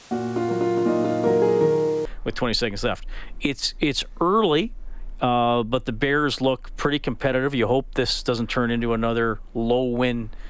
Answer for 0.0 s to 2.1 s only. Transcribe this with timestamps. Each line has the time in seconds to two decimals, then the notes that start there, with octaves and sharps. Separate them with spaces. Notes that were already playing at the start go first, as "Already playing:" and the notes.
0.11 A#2 F#4
0.36 F4
0.48 F#3 A#3
0.61 F4
0.77 F4
0.85 A#2 D#4
1.04 F4
1.23 F#3 A#3 A#4
1.42 G#4
1.61 D#3 A#4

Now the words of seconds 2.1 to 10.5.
with 20 seconds left. It's it's early, uh, but the Bears look pretty competitive. You hope this doesn't turn into another low win